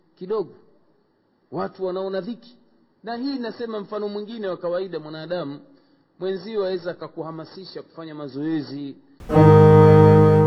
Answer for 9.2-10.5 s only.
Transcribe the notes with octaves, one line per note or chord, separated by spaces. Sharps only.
G#2 D#3